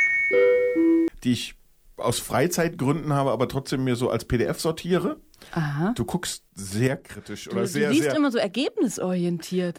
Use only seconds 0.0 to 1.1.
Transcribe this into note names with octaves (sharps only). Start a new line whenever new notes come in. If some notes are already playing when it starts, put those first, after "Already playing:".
Already playing: A#6 C#7
G4 B4
E4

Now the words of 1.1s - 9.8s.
die ich aus Freizeitgründen habe, aber trotzdem mir so als PDF sortiere. Aha. Du guckst sehr kritisch oder Du, sehr, du liest sehr immer so ergebnisorientiert.